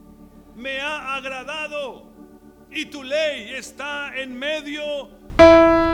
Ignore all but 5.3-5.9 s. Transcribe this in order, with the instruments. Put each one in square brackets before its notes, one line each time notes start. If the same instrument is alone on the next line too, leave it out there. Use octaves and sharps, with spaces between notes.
[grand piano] E4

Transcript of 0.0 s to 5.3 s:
me ha agradado y tu ley está en medio